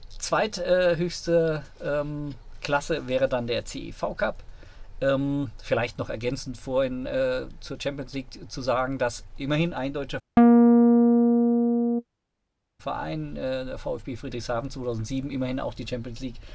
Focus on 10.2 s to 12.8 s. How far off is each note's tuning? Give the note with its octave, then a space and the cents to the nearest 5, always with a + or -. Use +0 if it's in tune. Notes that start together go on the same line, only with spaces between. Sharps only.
A#3 +25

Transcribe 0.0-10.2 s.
zweithöchste ähm, Klasse wäre dann der CEV Cup. Ähm, vielleicht noch ergänzend vorhin äh, zur Champions League zu sagen, dass immerhin ein deutscher